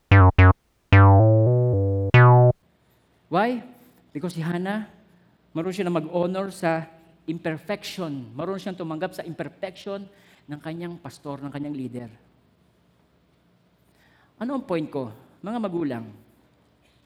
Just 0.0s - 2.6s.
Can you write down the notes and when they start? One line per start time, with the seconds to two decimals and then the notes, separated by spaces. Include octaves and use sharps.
0.11 G2
0.21 F#2
0.38 F#2
0.92 G2
1.20 A2
1.46 B2
1.73 G2
2.14 B2